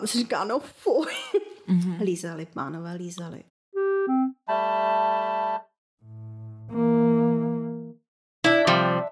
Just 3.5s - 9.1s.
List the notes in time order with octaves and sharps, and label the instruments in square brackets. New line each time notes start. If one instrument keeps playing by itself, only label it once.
[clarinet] G4
C4
[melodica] G3 A3 A5 B5
[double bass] A2
E3 A#3
[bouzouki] D4 E5 [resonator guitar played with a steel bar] E4
[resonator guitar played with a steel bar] C3 F3 G3